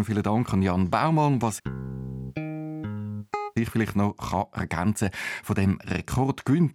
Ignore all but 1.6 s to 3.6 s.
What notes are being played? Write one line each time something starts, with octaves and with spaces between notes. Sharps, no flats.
C2
D#3
G#2
G#4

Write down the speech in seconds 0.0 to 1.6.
vielen Dank an Jan Baumann. Was